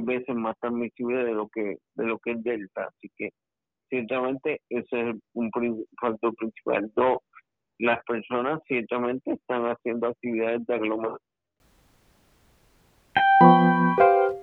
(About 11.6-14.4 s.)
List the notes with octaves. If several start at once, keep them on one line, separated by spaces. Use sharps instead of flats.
G5
F3 B3 B5 C#6
G4 B4 C5 F5